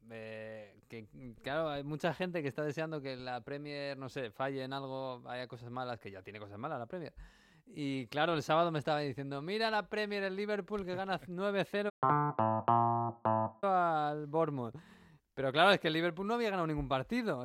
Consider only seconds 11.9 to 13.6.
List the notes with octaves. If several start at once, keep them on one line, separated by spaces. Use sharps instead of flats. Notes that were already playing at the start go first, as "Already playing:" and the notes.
C3
D3
A2
A#2
A2